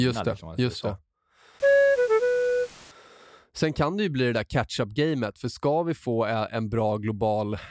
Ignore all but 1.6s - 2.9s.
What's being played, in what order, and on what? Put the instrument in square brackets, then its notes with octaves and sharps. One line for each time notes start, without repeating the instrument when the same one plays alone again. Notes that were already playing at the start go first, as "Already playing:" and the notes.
[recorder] C#5
B4
A4
B4